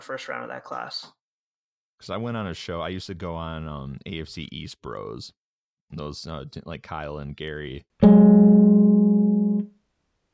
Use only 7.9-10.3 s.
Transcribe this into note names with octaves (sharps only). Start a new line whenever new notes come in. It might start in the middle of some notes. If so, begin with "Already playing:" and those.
F#3 G#3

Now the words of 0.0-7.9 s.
first round of that class. Because I went on a show, I used to go on um, AFC East Bros. Those uh, like Kyle and Gary.